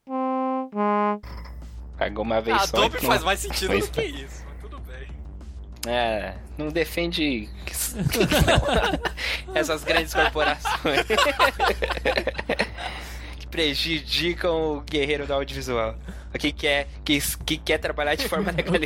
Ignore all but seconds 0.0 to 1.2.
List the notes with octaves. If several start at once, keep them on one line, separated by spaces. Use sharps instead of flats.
C4
G#3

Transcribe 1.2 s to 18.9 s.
Pagou uma vez a só. Adobe então- faz mais sentido do que isso, mas tudo bem. É, não defende não. essas grandes corporações prejudicam o guerreiro do audiovisual. Que quer, que, que quer trabalhar de forma Eu legalizada.